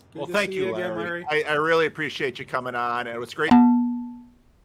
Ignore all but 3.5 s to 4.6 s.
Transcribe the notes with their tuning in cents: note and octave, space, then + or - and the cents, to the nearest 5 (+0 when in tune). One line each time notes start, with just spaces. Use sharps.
B3 -30 A5 +0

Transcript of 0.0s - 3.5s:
Good well, thank see you, again, Larry. I, I really appreciate you coming on, and it was great.